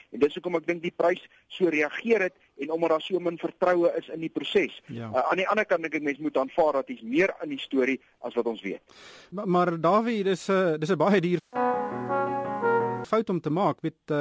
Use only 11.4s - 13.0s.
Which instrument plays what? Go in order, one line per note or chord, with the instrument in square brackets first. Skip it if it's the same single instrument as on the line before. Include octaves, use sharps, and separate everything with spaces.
[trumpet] B3 [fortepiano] C#4
[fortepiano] G#3
B2
[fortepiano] B2 [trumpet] C#4
[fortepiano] C#4
G#3
[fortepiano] B2 [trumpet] A#4
[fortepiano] B2